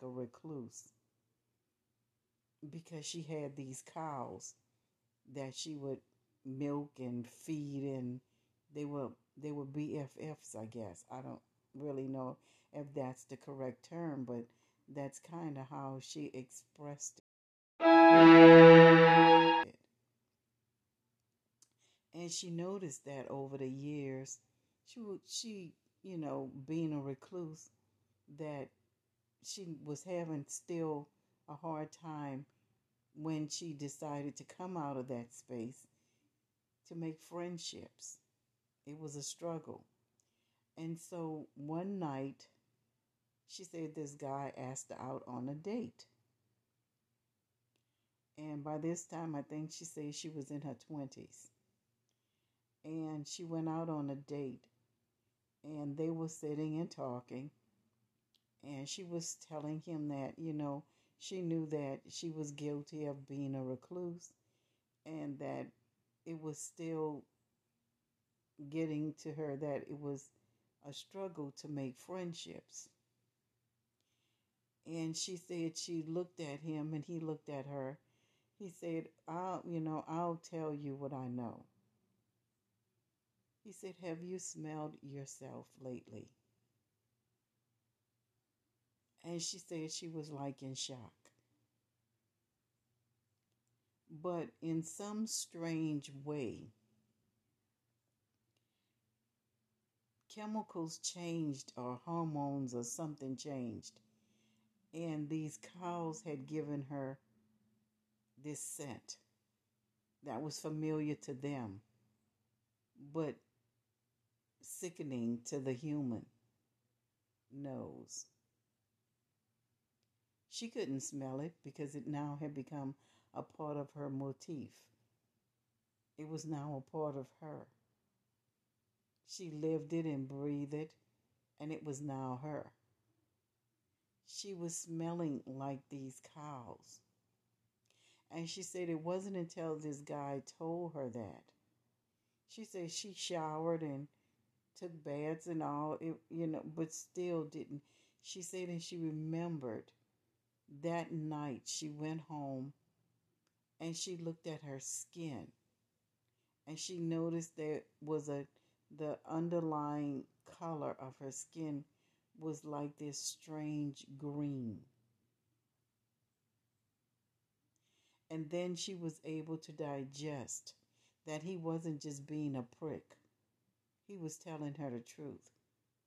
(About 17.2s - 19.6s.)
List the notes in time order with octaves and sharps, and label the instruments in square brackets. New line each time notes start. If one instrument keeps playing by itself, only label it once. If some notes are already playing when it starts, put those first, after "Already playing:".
[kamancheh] E4 G#5
[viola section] E3
[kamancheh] G#5 A#5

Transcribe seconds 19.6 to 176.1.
it. And she noticed that over the years, she would, she, you know, being a recluse, that she was having still a hard time when she decided to come out of that space to make friendships. It was a struggle. And so one night, she said this guy asked her out on a date. And by this time, I think she said she was in her 20s. And she went out on a date. And they were sitting and talking. And she was telling him that, you know, she knew that she was guilty of being a recluse and that it was still getting to her that it was a struggle to make friendships. And she said she looked at him and he looked at her he said, I'll, you know, I'll tell you what I know. He said, Have you smelled yourself lately? And she said she was like in shock. But in some strange way, chemicals changed or hormones or something changed. And these cows had given her this scent that was familiar to them, but sickening to the human nose. She couldn't smell it because it now had become a part of her motif. It was now a part of her. She lived it and breathed it, and it was now her. She was smelling like these cows. And she said it wasn't until this guy told her that. She said she showered and took baths and all, it, you know, but still didn't. She said and she remembered that night she went home and she looked at her skin and she noticed there was a the underlying color of her skin was like this strange green. And then she was able to digest that he wasn't just being a prick, he was telling her the truth.